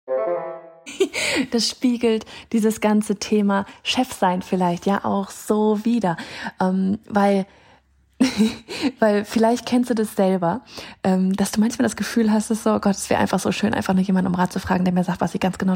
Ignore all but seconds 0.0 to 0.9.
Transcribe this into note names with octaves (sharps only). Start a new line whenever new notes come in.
C3
A3
F3
E3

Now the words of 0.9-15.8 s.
das spiegelt dieses ganze Thema Chefsein vielleicht ja auch so wieder, ähm, weil Weil vielleicht kennst du das selber, ähm, dass du manchmal das Gefühl hast, dass so, oh Gott, es wäre einfach so schön, einfach nur jemanden um Rat zu fragen, der mir sagt, was ich ganz genau